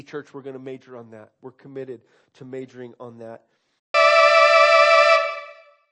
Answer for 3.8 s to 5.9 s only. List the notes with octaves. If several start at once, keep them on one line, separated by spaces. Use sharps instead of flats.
D5 E5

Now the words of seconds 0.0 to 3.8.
Church, we're going to major on that. We're committed to majoring on that.